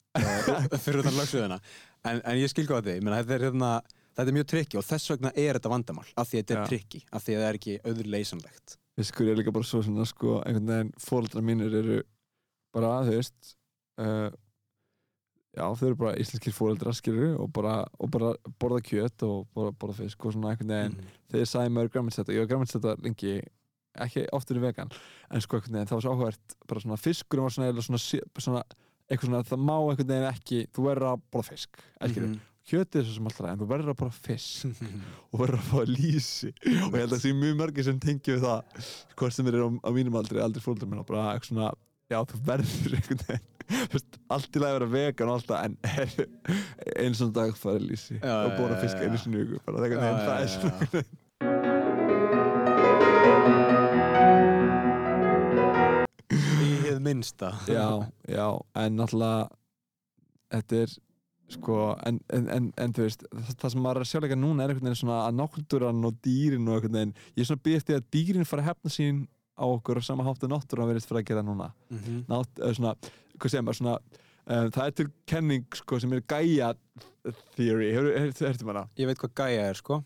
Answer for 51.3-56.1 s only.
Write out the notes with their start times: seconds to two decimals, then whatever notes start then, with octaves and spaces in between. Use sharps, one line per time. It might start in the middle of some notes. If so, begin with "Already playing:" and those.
51.41 B2 C#4
51.63 B2 C#4
51.81 D#4
51.86 G#3
51.98 E4
52.09 G#3
52.32 B2 D#5
52.54 B2
52.66 D#5
52.77 G#3
52.84 B4
53.00 G#3 A#4
53.15 A#4
53.23 B2 B4
53.45 B2 D#5
53.69 B2 D#5
53.92 E2
54.14 F#3 F#5
54.37 E2
54.60 B2
54.83 E2
55.05 F#3 E5
55.22 G#4
55.29 E2
55.51 B2
55.57 B4
55.74 E2 A#4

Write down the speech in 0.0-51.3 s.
uh, fyrir utan lagsöðuna en, en ég skil hvað þig, ég þetta er hérna þetta er mjög trikki og þess vegna er þetta vandamál af því að þetta er trikki, af því að það er ekki auðurleysanlegt Fiskur er líka bara svo svona sko, einhvern veginn fóreldrar mínir eru bara, veist uh, já, þau eru bara íslenskir fóreldrar skilur og bara, og bara borða kjöt og borða, borða fisk og svona einhvern veginn. Mhm. þegar ég sagði mér græminsetta, ég var græminsetta lengi ekki oftur í vegan. En sko einhvern veginn, það var svo áhugavert bara svona fiskur var svona, svona, svona eitthvað svona, það má einhvern veginn ekki þú verður að borða fisk, ekki Mhm. kjötið er svo sem alltaf, en þú verður að borða fisk og verður að fá lýsi. Og ég held að það sé mjög margir sem tengi við það hvort sem er á, á mínum aldri, aldrei fólkdur minna bara eitthvað svona, já þú verður þú veist, allt í lagi að vera vegan og alltaf, en eins og dag fara lýsi Já, og já, fisk einu viku, bara það, er svona